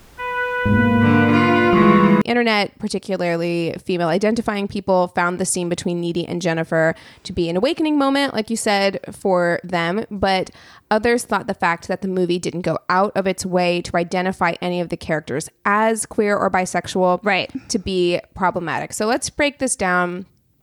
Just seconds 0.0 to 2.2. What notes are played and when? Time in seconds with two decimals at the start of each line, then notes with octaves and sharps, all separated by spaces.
0.18 B4
0.65 G#2 B2 A#3
1.02 D3
1.32 F4
1.73 E3 G3 G#3 C#6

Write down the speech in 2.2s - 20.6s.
internet, particularly female identifying people, found the scene between Needy and Jennifer to be an awakening moment, like you said, for them. But others thought the fact that the movie didn't go out of its way to identify any of the characters as queer or bisexual Right. to be problematic. So let's break this down